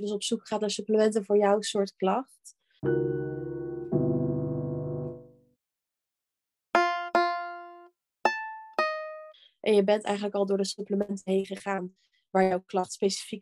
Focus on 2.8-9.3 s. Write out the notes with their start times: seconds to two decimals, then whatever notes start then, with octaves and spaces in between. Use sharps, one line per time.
2.83 C#2 D#3 F#4 A#4 F#6
3.92 G1 F2 B2 C4 E4
6.75 F4
7.15 F4
8.25 A5
8.79 D#5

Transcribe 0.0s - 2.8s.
dus op zoek gaat naar supplementen voor jouw soort klacht.